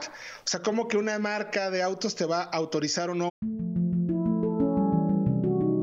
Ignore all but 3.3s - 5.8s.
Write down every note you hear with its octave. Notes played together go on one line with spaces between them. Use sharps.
A3
F3
F3
F3
E4
A3
A4
C#4
G3
E3
G3
C3
F#4
D#4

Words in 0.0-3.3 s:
O sea, ¿cómo que una marca de autos te va a autorizar o no a